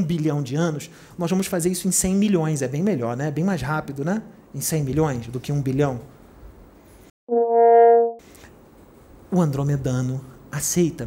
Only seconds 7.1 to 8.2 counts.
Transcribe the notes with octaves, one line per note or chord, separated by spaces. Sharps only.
A#3